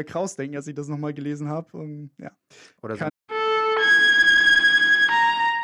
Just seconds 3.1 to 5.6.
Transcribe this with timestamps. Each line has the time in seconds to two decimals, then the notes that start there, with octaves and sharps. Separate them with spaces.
3.32 A4
3.80 G#6
5.11 A#5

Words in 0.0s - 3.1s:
Kraus denken, als ich das nochmal gelesen habe. Ja. Oder so ein